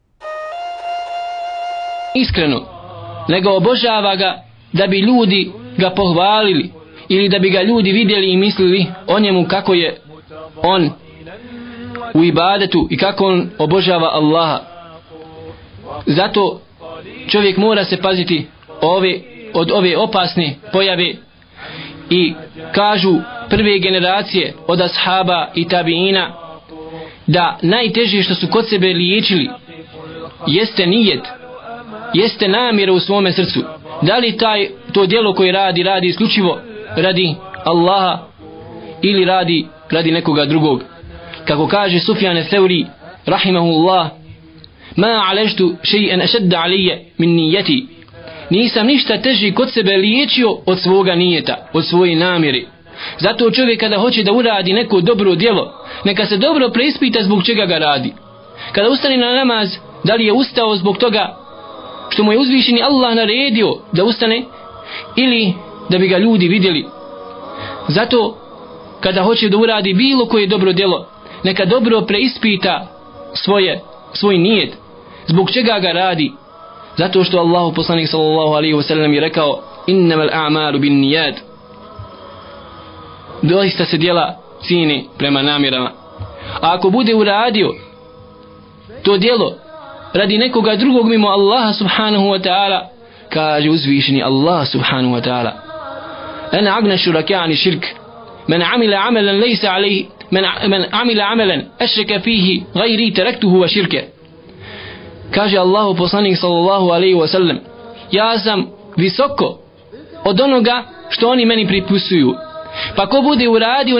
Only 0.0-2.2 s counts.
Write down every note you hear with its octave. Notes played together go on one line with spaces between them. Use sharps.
D#5
F5
F5
F5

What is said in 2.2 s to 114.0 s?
iskreno nego obožava ga da bi ljudi ga pohvalili ili da bi ga ljudi vidjeli i mislili o njemu kako je on u ibadetu i kako on obožava Allaha zato čovjek mora se paziti ove, od ove opasne pojave i kažu prve generacije od ashaba i tabiina da najteže što su kod sebe liječili jeste nijet jeste namjera u svome srcu. Da li taj to djelo koje radi radi isključivo radi Allaha ili radi radi nekoga drugog? Kako kaže Sufjan Seuri rahimahullah ma aležtu še'en ašedda alije min nijeti nisam ništa teži kod sebe liječio od svoga nijeta od svoje namjeri. zato čovjek kada hoće da uradi neko dobro djelo neka se dobro preispita zbog čega ga radi. Kada ustane na namaz da li je ustao zbog toga što mu je uzvišeni Allah naredio da ustane ili da bi ga ljudi vidjeli? Zato kada hoće da uradi bilo koje dobro djelo neka dobro preispita svoje svoj nijet zbog čega ga radi? Zato što Allahu poslanik sallallahu alaihi wasallam je rekao innamal a'malu bin nijad doista se djela cini prema namjerama. A ako bude uradio to djelo radi nekoga drugog mimo Allaha subhanahu wa ta'ala kaže uzvišeni Allah subhanahu wa ta'ala ana agna shurakani shirk. Man amila amalan laysa alayhi man من amila amalan ashraka fihi ghayri taraktuhu wa shirka kaže Allahu poslanik sallallahu alejhi ve sellem ja sam visoko od onoga što oni meni pripisuju. Pa ko bude uradio